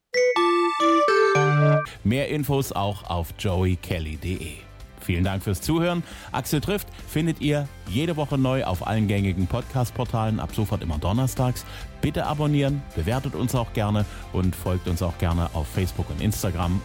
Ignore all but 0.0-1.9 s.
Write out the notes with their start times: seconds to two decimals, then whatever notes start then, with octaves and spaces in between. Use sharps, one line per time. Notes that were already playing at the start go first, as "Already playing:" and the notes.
0.14 B4 B6 C#7
0.36 F4 A5 D6
0.80 E4 D5 D6
1.08 G4 A4 G6
1.35 D3 D7
1.60 D#5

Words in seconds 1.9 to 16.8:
Mehr Infos auch auf joeykelly.de. Vielen Dank fürs Zuhören. Axel trifft findet ihr jede Woche neu auf allen gängigen Podcast-Portalen, ab sofort immer donnerstags. Bitte abonnieren, bewertet uns auch gerne und folgt uns auch gerne auf Facebook und Instagram